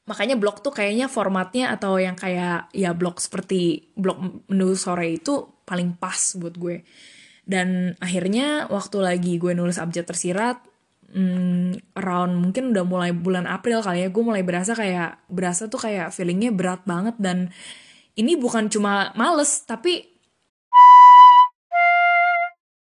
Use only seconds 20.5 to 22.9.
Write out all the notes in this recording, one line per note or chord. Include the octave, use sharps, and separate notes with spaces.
B5
F5